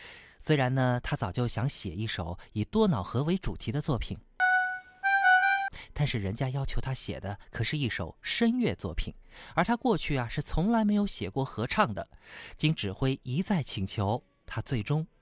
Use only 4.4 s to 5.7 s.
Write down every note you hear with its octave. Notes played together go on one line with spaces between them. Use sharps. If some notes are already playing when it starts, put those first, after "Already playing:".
Already playing: F#5
G5
F#5
G5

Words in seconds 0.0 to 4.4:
虽然呢，他早就想写一首以多瑙河为主题的作品。